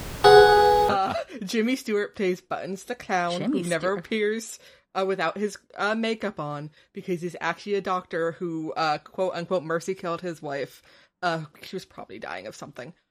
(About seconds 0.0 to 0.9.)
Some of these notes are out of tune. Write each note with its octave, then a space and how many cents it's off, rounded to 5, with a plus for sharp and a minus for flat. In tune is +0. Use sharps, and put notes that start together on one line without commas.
G#4 +0 B4 +0 F#5 +0